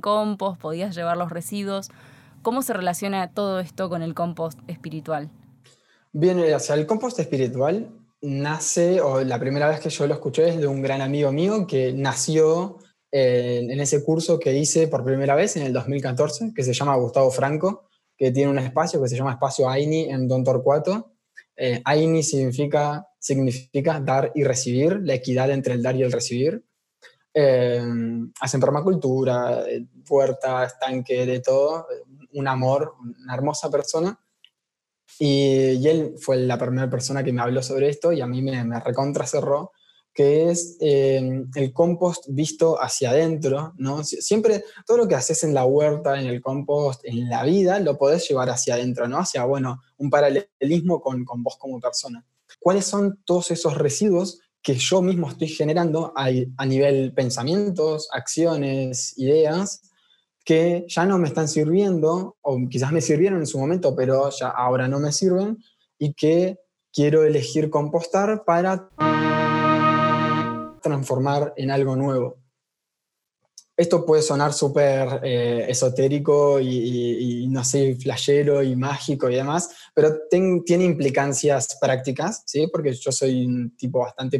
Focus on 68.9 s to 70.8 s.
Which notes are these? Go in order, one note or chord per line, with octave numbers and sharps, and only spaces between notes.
A#2 D#3 D#4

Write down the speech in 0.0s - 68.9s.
compost, podías llevar los residuos. ¿Cómo se relaciona todo esto con el compost espiritual? Bien, o sea, el compost espiritual nace, o la primera vez que yo lo escuché es de un gran amigo mío que nació en, ese curso que hice por primera vez en el 2014, que se llama Gustavo Franco, que tiene un espacio que se llama Espacio AINI en Don Torcuato. Eh, AINI significa, significa dar y recibir, la equidad entre el dar y el recibir. Eh, hacen permacultura, eh, puerta, estanque, de todo, un amor, una hermosa persona. Y, él fue la primera persona que me habló sobre esto y a mí me, me recontra cerró que es eh, el compost visto hacia adentro, ¿no? Siempre todo lo que haces en la huerta, en el compost, en la vida, lo podés llevar hacia adentro, ¿no? Hacia, bueno, un paralelismo con, con vos como persona. ¿Cuáles son todos esos residuos que yo mismo estoy generando a, a nivel pensamientos, acciones, ideas, que ya no me están sirviendo, o quizás me sirvieron en su momento, pero ya ahora no me sirven, y que quiero elegir compostar para